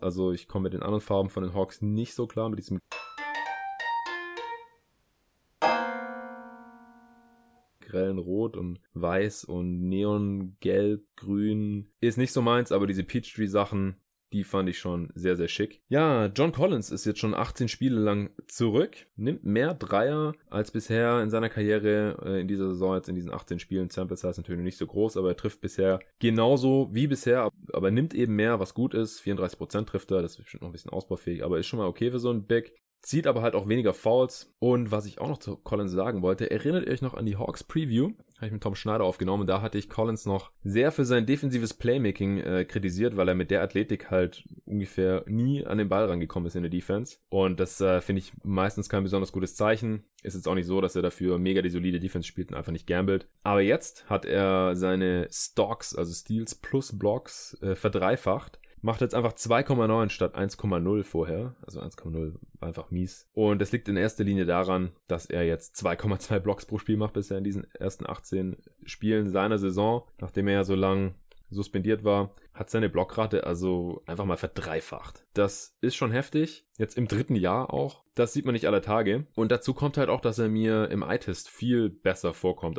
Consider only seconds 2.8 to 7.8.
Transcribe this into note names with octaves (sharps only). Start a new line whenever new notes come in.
E6
D4
A#5
G5
A#5
F4
A#4
A#3 B3 C5 G#5